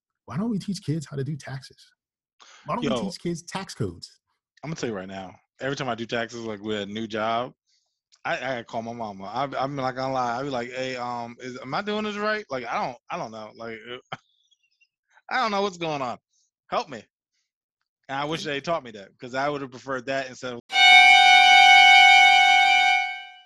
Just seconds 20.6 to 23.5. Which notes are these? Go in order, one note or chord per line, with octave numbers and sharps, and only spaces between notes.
F#5 G5